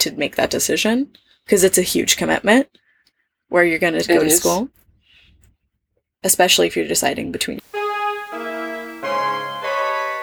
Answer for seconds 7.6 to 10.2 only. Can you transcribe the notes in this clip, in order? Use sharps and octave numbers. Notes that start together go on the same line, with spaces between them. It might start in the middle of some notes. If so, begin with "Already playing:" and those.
G#4
A#3 E4 E5
G#2 C#3 C#4 G#4 C6
G4 B4 C#5 D#5 A5 B5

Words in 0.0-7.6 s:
to make that decision because it's a huge commitment where you're going to go to school, especially if you're deciding between